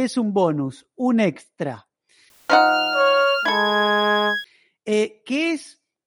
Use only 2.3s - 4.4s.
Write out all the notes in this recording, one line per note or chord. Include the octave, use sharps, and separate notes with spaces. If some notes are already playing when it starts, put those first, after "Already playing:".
F3 D#4 F#5 F6
C#5
G#3 E4 A4 G#6